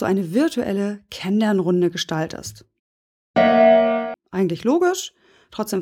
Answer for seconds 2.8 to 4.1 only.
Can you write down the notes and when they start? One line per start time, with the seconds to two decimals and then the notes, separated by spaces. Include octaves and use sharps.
3.36 A#3 C#5 D#5 E5 F#5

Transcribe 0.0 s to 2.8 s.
du eine virtuelle Kennenlernrunde gestaltest.